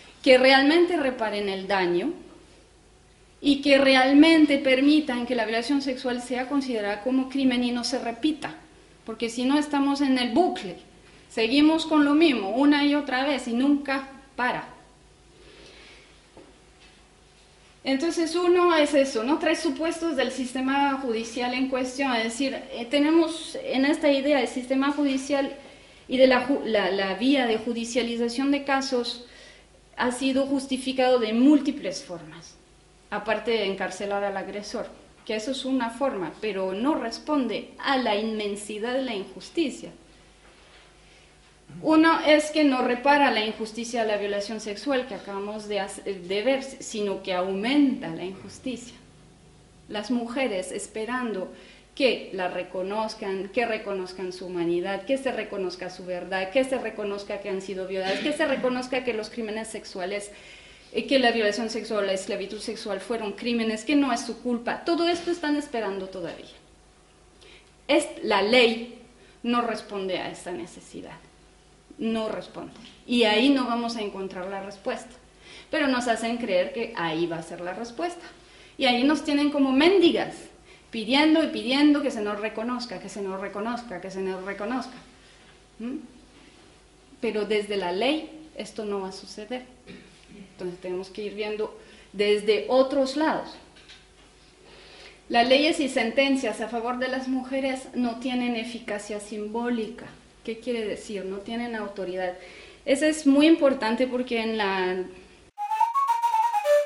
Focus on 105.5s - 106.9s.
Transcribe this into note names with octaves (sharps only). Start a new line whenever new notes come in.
G#5
A5
A#5
C#6
A#5
A#5
A5
A#5
G#5
D5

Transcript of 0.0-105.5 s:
que realmente reparen el daño y que realmente permitan que la violación sexual sea considerada como crimen y no se repita, porque si no estamos en el bucle, seguimos con lo mismo una y otra vez y nunca para. Entonces uno es eso, ¿no? Tres supuestos del sistema judicial en cuestión, es decir, eh, tenemos en esta idea del sistema judicial y de la, la vía de judicialización de casos, ha sido justificado de múltiples formas, aparte de encarcelar al agresor, que eso es una forma, pero no responde a la inmensidad de la injusticia. Uno es que no repara la injusticia de la violación sexual que acabamos de, de ver, sino que aumenta la injusticia. Las mujeres esperando que la reconozcan, que reconozcan su humanidad, que se reconozca su verdad, que se reconozca que han sido violadas, que se reconozca que los crímenes sexuales, eh, que la violación sexual, la esclavitud sexual fueron crímenes, que no es su culpa. Todo esto están esperando todavía. Es, la ley no responde a esta necesidad, no responde. Y ahí no vamos a encontrar la respuesta. Pero nos hacen creer que ahí va a ser la respuesta. Y ahí nos tienen como mendigas pidiendo y pidiendo que se nos reconozca, que se nos reconozca, que se nos reconozca. ¿Mm? Pero desde la ley esto no va a suceder. Entonces tenemos que ir viendo desde otros lados. Las leyes y sentencias a favor de las mujeres no tienen eficacia simbólica. ¿Qué quiere decir? No tienen autoridad. Eso es muy importante porque en la